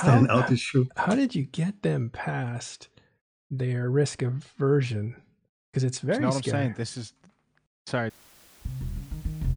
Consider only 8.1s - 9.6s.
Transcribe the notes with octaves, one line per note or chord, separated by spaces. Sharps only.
C3
D#1
C#3
D#3
D#3
E1 C2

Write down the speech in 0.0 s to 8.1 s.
how, and how to shoot. How did you get them past their risk aversion? Because it's very. You know what scary. I'm saying? This is Sorry,